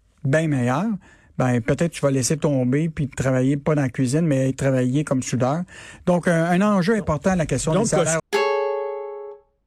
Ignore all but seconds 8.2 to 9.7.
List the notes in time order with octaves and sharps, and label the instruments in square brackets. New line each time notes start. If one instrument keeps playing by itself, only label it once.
[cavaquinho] G#4 A4 C#5